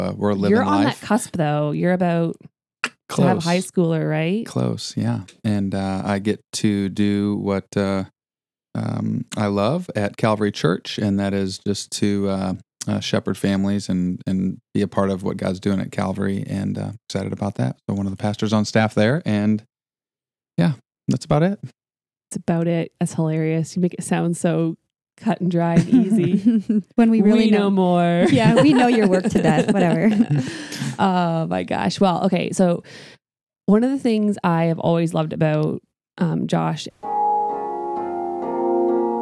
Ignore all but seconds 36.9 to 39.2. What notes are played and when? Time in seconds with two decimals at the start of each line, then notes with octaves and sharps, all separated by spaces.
37.03 D#3 G#3 C#4
37.49 C#3 F#3 C#4 F4
37.96 G#2 F3 C4 F4
38.42 C3 F3 A#3 F4
38.88 F#3 A#3 C#4